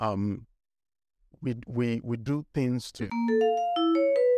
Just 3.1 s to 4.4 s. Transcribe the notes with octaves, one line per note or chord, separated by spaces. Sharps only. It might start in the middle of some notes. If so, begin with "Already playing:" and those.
A#3
A4
F5
F5
E4
C#5
B4